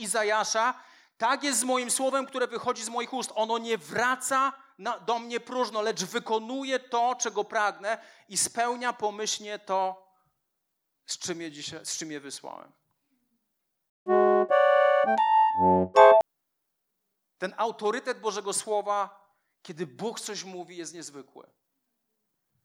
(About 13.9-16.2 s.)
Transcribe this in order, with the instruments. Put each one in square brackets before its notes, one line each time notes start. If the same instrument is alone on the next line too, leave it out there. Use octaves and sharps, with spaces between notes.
[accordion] G#3 F#4
C#5 D5 F#5
A3 G5
[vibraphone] A5 [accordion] A#5
[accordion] F#2
[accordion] G#4 C5 C#6 [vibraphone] E5 A5